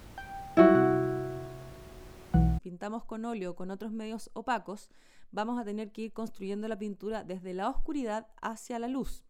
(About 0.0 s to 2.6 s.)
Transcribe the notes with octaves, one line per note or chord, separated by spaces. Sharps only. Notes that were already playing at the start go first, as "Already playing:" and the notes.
G5
F#3 G3 E4 F#4
C3 F#5
B1 E3 F#5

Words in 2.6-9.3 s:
pintamos con óleo o con otros medios opacos, vamos a tener que ir construyendo la pintura desde la oscuridad hacia la luz.